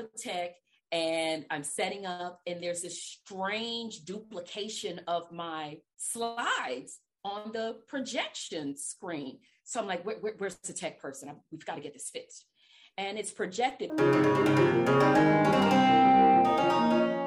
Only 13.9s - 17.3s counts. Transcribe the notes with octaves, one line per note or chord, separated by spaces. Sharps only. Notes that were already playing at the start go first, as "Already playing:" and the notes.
Already playing: D#4
C#3 F3
G#2 C3
C#3 G#3
C3
G#2 C#3
C3 F3
A#2
C#3 C4
G3 D#4
D#3 G#3
G2
G3 C#4
C4
G2 A#3
C3 C4
C2
G3
C2
A#2
C2 D#4
F3 C#4
D#4
A#3
F3 C#4